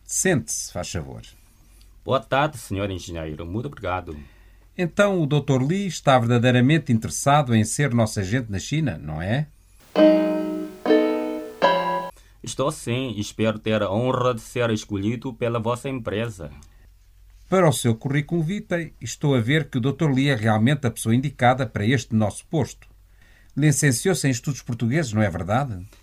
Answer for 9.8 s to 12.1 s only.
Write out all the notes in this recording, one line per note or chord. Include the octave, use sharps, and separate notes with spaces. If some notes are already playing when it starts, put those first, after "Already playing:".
F#3 G#3 D#4
B3 D#4 A4
F3 G4 C#5 B5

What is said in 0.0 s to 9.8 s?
Sente-se, faz favor. Boa tarde, Sr. Engenheiro. Muito obrigado. Então, o Dr. Lee está verdadeiramente interessado em ser nosso agente na China, não é?